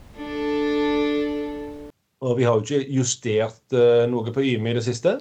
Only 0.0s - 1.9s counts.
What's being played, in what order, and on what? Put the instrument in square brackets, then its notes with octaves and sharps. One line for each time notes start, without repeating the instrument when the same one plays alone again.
[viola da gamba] D4 A4